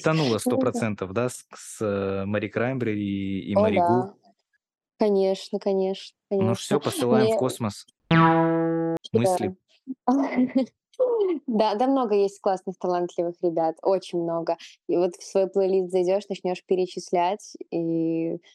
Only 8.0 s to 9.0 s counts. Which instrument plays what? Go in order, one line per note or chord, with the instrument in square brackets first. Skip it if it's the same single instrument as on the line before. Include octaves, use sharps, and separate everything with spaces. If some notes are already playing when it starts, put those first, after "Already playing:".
[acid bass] E3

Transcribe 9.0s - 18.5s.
да. мысли. Да, да, много есть классных, талантливых ребят, очень много. И вот в свой плейлист зайдешь, начнешь перечислять, и